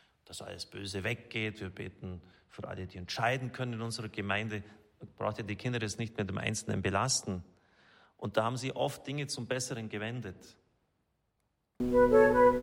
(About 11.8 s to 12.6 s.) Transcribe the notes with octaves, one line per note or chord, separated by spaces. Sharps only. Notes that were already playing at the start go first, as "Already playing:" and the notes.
Already playing: B2
B4
A4 C#5
A4
B4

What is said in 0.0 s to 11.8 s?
dass alles Böse weggeht, wir beten für alle, die entscheiden können in unserer Gemeinde. Braucht ihr die Kinder jetzt nicht mit dem Einzelnen belasten. Und da haben sie oft Dinge zum Besseren gewendet.